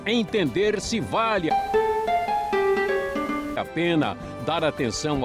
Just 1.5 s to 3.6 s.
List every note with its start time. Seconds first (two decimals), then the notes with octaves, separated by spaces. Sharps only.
1.51 G5
1.74 A4
2.07 F5
2.28 G#5
2.53 G4
2.76 G4
2.88 C#5
3.15 D4
3.29 D4